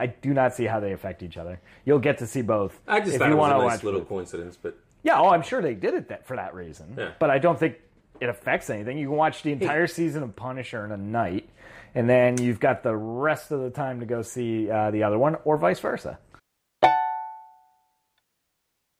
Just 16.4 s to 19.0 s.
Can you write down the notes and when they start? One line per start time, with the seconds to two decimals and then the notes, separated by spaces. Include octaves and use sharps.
16.84 F#5 A5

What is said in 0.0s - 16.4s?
I do not see how they affect each other. You'll get to see both. I just if thought you it was a nice watch little both. coincidence, but Yeah, oh, I'm sure they did it that, for that reason. Yeah. But I don't think it affects anything. You can watch the entire season of Punisher in a night, and then you've got the rest of the time to go see uh, the other one, or vice versa.